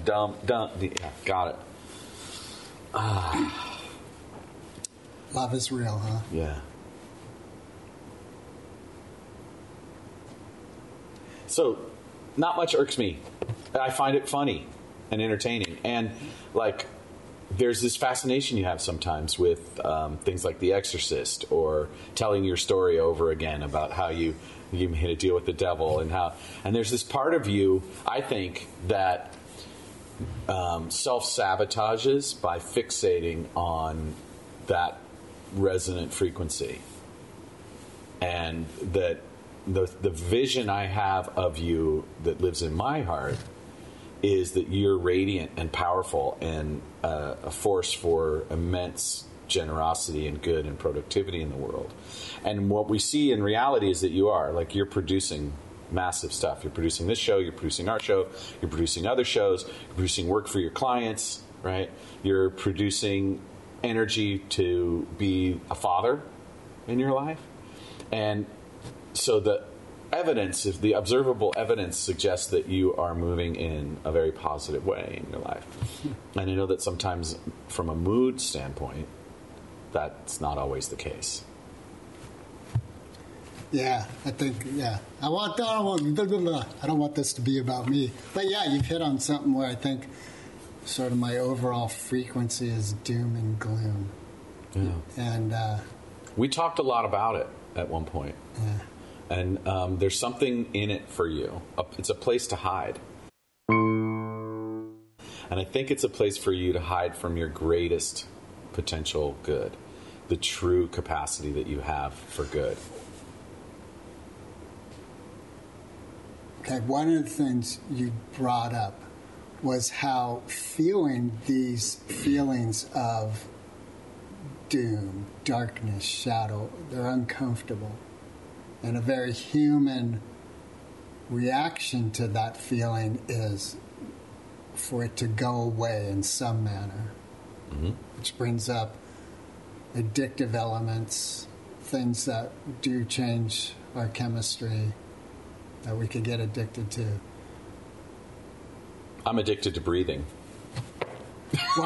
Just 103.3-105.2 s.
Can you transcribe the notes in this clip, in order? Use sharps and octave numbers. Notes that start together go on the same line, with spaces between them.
A2 C6 C#7